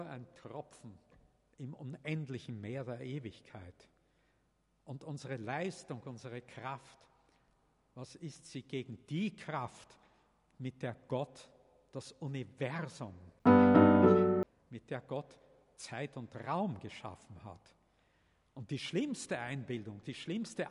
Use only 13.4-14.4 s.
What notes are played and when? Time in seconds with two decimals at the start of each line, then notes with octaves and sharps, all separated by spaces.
13.46 G2 B3
13.75 G2 D#4
14.02 F#3 A4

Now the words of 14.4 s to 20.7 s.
mit der Gott Zeit und Raum geschaffen hat? Und die schlimmste Einbildung, die schlimmste